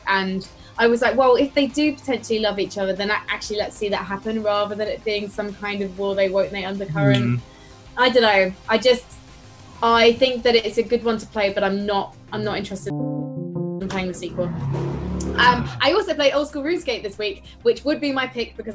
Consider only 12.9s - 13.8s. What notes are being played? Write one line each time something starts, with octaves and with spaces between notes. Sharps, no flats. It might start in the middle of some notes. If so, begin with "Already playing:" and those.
Already playing: D3
C4
C4
F3
F3